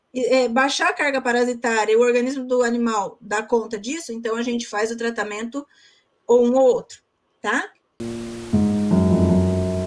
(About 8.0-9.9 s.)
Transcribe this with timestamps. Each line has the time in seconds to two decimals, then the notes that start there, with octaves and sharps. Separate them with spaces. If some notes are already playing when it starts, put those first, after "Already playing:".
Already playing: A#2
8.53 G#2
8.91 F#2
9.10 F2
9.30 F#2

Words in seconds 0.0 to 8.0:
é, baixar a carga parasitária e o organismo do animal dá conta disso, então a gente faz o tratamento ou um ou outro, tá?